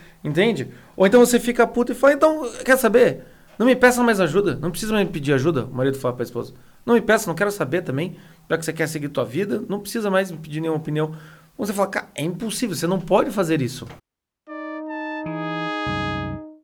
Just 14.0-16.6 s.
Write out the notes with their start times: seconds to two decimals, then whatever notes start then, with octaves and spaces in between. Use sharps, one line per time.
14.49 D#4 D5
14.89 A5
15.26 E3 G#4
15.86 C2 F#2